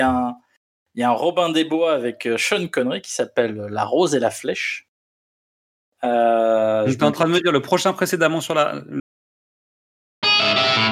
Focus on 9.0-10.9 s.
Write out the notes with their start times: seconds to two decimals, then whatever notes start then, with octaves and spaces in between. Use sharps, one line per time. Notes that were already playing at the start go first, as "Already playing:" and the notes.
10.24 G#4
10.40 G#2 E5
10.56 G4 E5
10.76 A2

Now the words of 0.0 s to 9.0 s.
y a un. Y a un Robin des Bois avec euh, Sean Connery qui s'appelle La Rose et la Flèche. Euh, t'es en train de me dire le prochain précédemment sur, la...